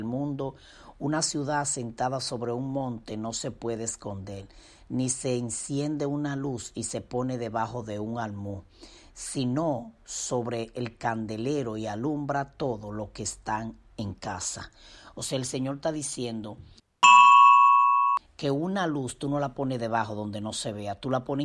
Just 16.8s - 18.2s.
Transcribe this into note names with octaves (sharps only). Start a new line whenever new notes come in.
B5 C#6 E7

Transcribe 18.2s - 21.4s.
que una luz tú no la pones debajo donde no se vea, tú la pones